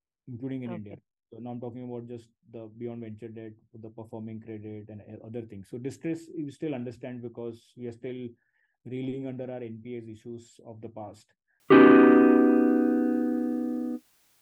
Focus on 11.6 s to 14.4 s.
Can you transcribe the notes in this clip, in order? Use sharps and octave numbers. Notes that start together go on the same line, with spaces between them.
B3 C#4 D#4 F#4 G4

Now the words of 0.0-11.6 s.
including in okay. india so now i'm talking about just the beyond venture debt the performing credit and other things so distress you still understand because we are still reeling under our npas issues of the past